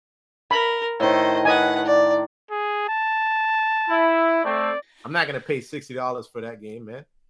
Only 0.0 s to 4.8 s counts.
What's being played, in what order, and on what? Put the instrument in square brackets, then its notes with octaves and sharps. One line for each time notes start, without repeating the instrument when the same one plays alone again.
[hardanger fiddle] A#4 [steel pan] B5
[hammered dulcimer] A2 D#3 [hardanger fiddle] C5 D#5
[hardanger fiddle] B4 F#5 [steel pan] D#5 G#5
[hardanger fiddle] D5
[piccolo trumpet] G#4
A5
[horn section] E4
[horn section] A3 C4 [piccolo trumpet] D5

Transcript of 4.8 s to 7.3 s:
I'm not gonna pay sixty dollars for that game, man.